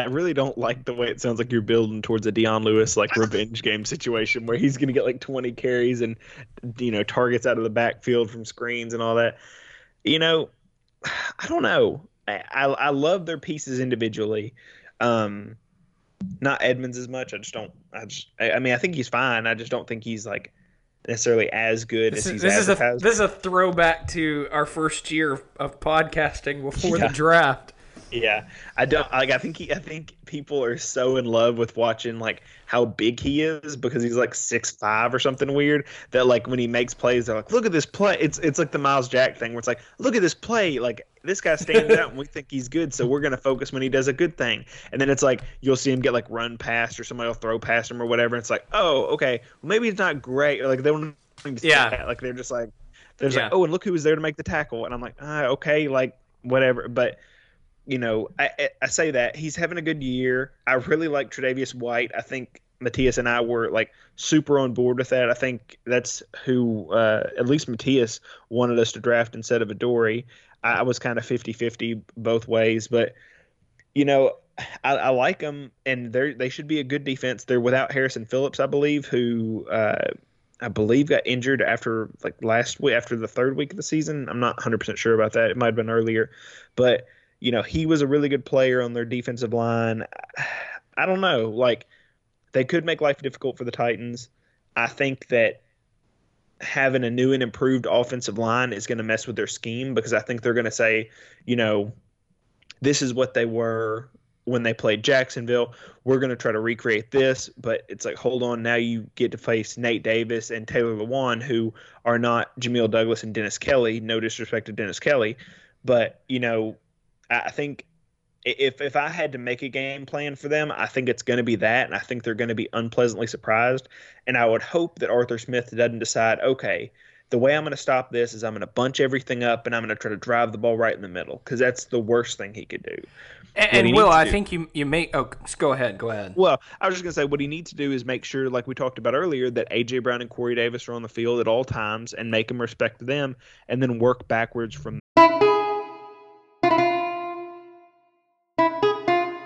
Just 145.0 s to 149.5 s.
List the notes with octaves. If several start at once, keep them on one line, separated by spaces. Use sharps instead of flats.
E4
G#4
F4
E4
F4
E4
G#4
F4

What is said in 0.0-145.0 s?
really don't like the way it sounds like you're building towards a Dion Lewis like revenge game situation where he's going to get like 20 carries and you know targets out of the backfield from screens and all that. You know, I don't know. I I, love their pieces individually. Um, not Edmunds as much. I just don't. I just. I, I mean, I think he's fine. I just don't think he's like necessarily as good This as is, he's this is a advertised. this is a throwback to our first year of podcasting before Yeah. the draft. Yeah, I don't like. I think he. I think people are so in love with watching like how big he is because he's like six five or something weird. That like when he makes plays, they're like, "Look at this play." It's it's like the Myles Jack thing where it's like, "Look at this play." Like this guy stands out, and we think he's good, so we're gonna focus when he does a good thing. And then it's like you'll see him get like run past or somebody will throw past him or whatever. And it's like, oh, okay, well, maybe he's not great. Or like they don't yeah that. like they're just like, there's Yeah. like, oh, and look who was there to make the tackle, and I'm like, ah, okay, like whatever, but you know, I, I- say that he's having a good year. I really like Tre'Davious White. I think Matthias and I were like super on board with that. I think that's who, uh, at least Matthias wanted us to draft instead of Adoree. I, I was kind of 50 50 both ways, but you know, I, I like them, and they they should be a good defense. They're without Harrison Phillips, I believe, who uh, I believe got injured after like last week, after the third week of the season. I'm not 100 percent sure about that. It might have been earlier, but you know, he was a really good player on their defensive line. I don't know, like they could make life difficult for the Titans. I think that having a new and improved offensive line is going to mess with their scheme because I think they're going to say, you know, this is what they were when they played Jacksonville. We're going to try to recreate this, but it's like, hold on, now you get to face Nate Davis and Taylor Lewan, who are not Jamil Douglas and Dennis Kelly. No disrespect to Dennis Kelly, but you know, I I think if if I had to make a game plan for them, I think it's going to be that, and I think they're going to be unpleasantly surprised. And I would hope that Arthur Smith doesn't decide, okay, the way I'm going to stop this is I'm going to bunch everything up and I'm going to try to drive the ball right in the middle because that's the worst thing he could do. And, and Will, I do- think you you make. Oh, go ahead. Go ahead. Well, I was just going to say what he needs to do is make sure, like we talked about earlier, that AJ Brown and Corey Davis are on the field at all times and make him respect them, and then work backwards from